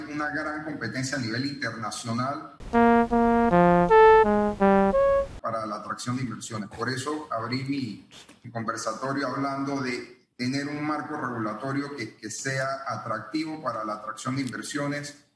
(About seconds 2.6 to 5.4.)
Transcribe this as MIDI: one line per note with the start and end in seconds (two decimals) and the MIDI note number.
2.74 3.02 58
3.11 3.48 58
3.50 3.85 53
3.90 4.21 69
4.24 4.50 56
4.61 4.92 55
4.93 5.20 73